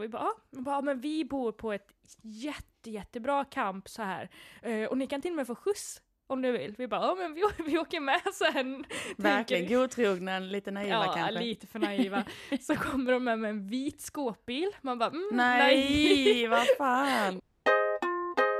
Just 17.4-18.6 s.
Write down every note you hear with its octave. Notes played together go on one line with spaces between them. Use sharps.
G#4 C5 D#5
F4
G#4 C5 D#5